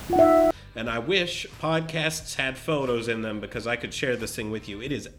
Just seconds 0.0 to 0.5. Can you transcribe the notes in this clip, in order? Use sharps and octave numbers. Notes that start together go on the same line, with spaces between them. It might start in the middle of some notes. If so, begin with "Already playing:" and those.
D#4 F4 E5 F#5